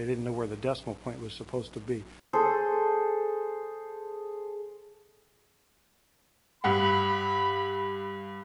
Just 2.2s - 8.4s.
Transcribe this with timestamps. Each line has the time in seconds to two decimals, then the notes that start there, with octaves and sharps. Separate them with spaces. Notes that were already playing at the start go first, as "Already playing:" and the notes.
2.33 G#4 A4 C5
6.64 G2 F#5 B5